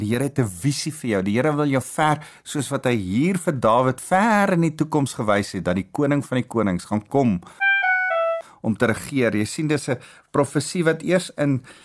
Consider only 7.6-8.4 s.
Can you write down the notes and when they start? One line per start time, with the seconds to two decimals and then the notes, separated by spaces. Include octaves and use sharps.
7.61 G5
7.83 F#5
8.10 E5